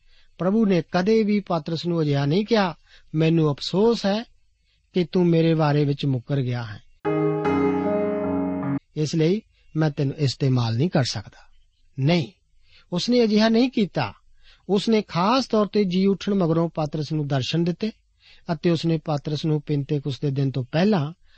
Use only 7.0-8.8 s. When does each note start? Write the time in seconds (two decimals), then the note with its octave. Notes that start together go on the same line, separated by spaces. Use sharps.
7.05 D#3 G#4
7.44 F#2 G#4
7.84 G#3
8.24 F#2
8.63 C#3